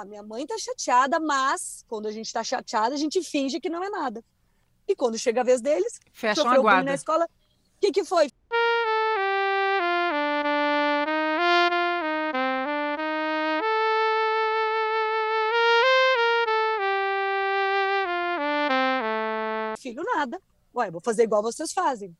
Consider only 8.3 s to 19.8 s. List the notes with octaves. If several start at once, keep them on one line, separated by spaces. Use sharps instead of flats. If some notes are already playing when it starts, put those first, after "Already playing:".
A#4
A4
G4
F4
D4
D4
D#4
F4
F4
D#4
C4
D4
D#4
A4
A#4
C5
A#4
A4
G4
F4
D4
C4
A3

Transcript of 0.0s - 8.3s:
minha mãe tá chateada, mas quando a gente tá chateada, a gente finge que não é nada. E quando chega a vez deles, Fecha a guarda. na escola, o que, que foi,